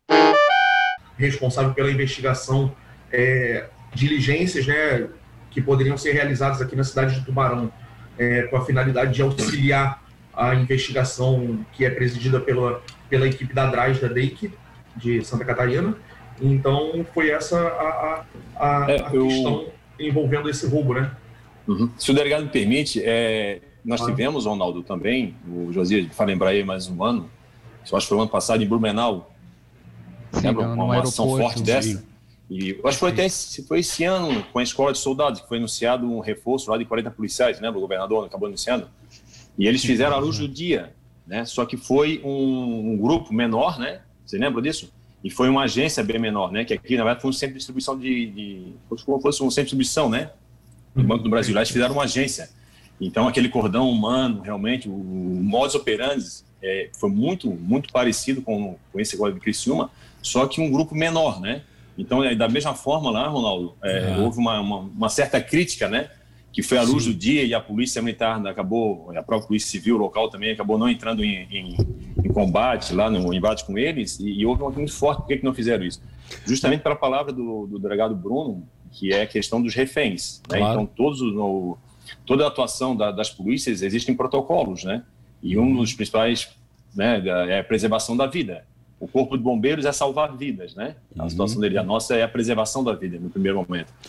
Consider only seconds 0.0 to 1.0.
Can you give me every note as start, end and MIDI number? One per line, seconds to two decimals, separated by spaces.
0.11 0.28 51
0.11 0.28 52
0.11 0.28 68
0.33 0.49 74
0.49 0.91 78
0.49 0.91 79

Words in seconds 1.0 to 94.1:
responsável pela investigação é, diligências né, que poderiam ser realizadas aqui na cidade de Tubarão, é, com a finalidade de auxiliar a investigação que é presidida pela, pela equipe da DRAS da DEIC, de Santa Catarina. Então, foi essa a, a, a, é, a questão envolvendo esse roubo, né? Uhum. Se o delegado me permite, é, nós ah. tivemos, Ronaldo, também, o Josias, para lembrar aí mais um ano, acho que foi o ano passado em Blumenau, Sim, lembra? Uma, uma ação forte sim. dessa. E eu acho que foi até esse, foi esse ano, com a escola de soldados, que foi anunciado um reforço lá de 40 policiais, lembra? O governador acabou anunciando. E eles fizeram a luz do dia, né? Só que foi um, um grupo menor, né? Você lembra disso? E foi uma agência bem menor, né? Que aqui, na verdade, foi um centro de distribuição de. de como fosse um centro de distribuição, né? do Banco do Brasil. Lá eles fizeram uma agência. Então, aquele cordão humano, realmente, o, o modus operandi é, foi muito, muito parecido com, com esse agora de Criciúma, só que um grupo menor, né? Então, é, da mesma forma lá, Ronaldo, é, houve uma, uma, uma, certa crítica, né? Que foi à luz Sim. do dia e a polícia militar acabou, a própria polícia civil local também acabou não entrando em, em, em combate lá, no embate com eles, e, e houve uma muito forte, por que, que não fizeram isso? Justamente pela palavra do, do delegado Bruno, que é a questão dos reféns. Né? Claro. Então, todos no, toda a atuação da, das polícias existem protocolos, né? E um dos principais né, é a preservação da vida. O corpo de bombeiros é salvar vidas, né? A uhum. situação dele, a nossa é a preservação da vida no primeiro momento.